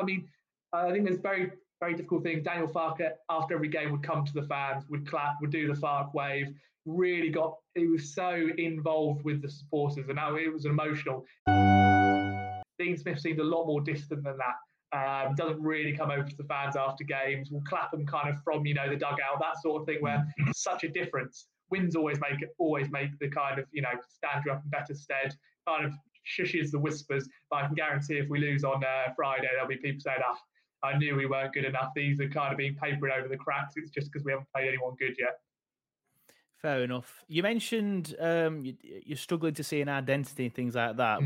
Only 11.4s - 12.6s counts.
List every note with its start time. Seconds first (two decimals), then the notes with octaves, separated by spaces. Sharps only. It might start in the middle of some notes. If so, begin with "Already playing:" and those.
11.47 G2 F#5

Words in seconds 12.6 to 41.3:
Dean Smith seemed a lot more distant than that. Um, doesn't really come over to the fans after games. Will clap them kind of from you know the dugout, that sort of thing. Where such a difference. Wins always make it always make the kind of you know stand you up in better stead. Kind of shushes the whispers. But I can guarantee if we lose on uh, Friday, there'll be people saying, "Ah, I knew we weren't good enough. These are kind of being papered over the cracks. It's just because we haven't played anyone good yet." Fair enough. You mentioned um, you, you're struggling to see an identity and things like that, Mm.